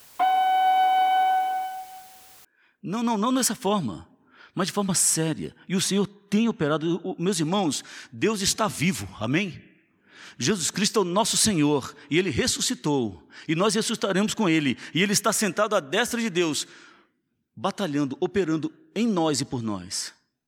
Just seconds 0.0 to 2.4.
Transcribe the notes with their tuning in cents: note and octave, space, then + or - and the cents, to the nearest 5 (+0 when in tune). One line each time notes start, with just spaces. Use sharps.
F#5 +30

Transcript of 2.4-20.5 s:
Não, não, não dessa forma. mas de forma séria. E o Senhor tem operado. Meus irmãos, Deus está vivo, amém? Jesus Cristo é o nosso Senhor e Ele ressuscitou, e nós ressuscitaremos com Ele, e Ele está sentado à destra de Deus, batalhando, operando em nós e por nós.